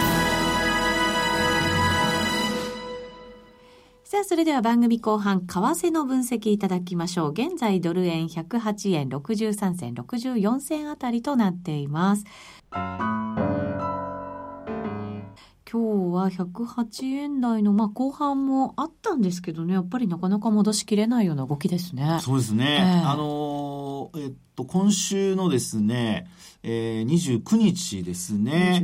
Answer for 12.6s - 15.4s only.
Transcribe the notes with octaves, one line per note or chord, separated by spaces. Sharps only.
F#2 F5 E6
A2 B5 C#6 D#6 F#6
F#1 G#2 D4
B5 E6
D#2 A3
G#2